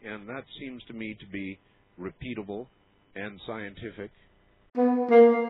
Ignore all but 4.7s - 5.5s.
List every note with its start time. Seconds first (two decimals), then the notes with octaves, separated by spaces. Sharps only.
4.77 B3
5.10 A#3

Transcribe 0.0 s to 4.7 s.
And that seems to me to be repeatable and scientific.